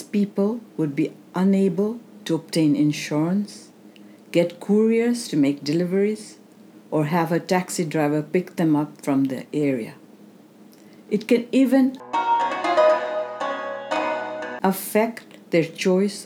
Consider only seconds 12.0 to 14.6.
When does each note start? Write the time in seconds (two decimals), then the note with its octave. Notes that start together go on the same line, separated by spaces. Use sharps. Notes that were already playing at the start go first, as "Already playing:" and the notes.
Already playing: B2 G#3
12.13 F#4 A#4
12.40 B2 G#3 C#4
12.51 F#4
12.64 F4 G#4
12.77 B4 D#5
12.90 B2 G#3
13.40 B2 G#3 C#4
13.91 B2 G#3 D#4 D#5 F#5
14.42 B2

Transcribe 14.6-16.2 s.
affect their choice